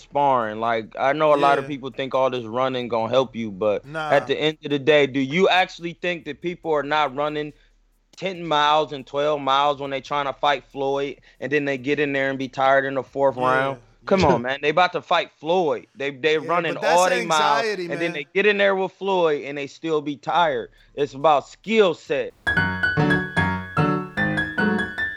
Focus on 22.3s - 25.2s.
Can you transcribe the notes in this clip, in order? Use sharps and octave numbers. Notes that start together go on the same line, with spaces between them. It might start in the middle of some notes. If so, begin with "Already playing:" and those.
G#6
F#2 F#6
F#6
D3 F#3
G#6
F#2 G#6
D3 F#3 E6
G#1 A6
G#6
G#2 F#3 A3 F#6
G#6
A6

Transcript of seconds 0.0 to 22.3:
sparring. Like I know a lot of people think all this running gonna help you, but Nah. at the end of the day, do you actually think that people are not running 10 miles and 12 miles when they trying to fight Floyd and then they get in there and be tired in the fourth Yeah, round? Come on, man. They about to fight Floyd. They they running all they miles, anxiety, and then they get in there with Floyd, and they still be tired. It's about skill set.